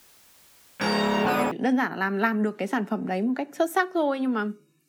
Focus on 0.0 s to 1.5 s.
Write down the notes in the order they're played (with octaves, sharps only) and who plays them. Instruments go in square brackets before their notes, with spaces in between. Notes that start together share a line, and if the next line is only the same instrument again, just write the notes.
[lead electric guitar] C#2 G#2 [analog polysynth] A#5
[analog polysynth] D3 B3 D#7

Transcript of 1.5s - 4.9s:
đơn giản là làm làm được cái sản phẩm đấy một cách xuất sắc thôi nhưng mà